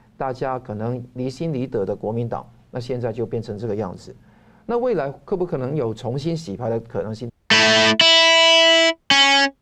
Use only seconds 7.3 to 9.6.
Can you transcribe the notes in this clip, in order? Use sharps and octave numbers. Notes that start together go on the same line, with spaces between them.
A3 E4
E4
C#4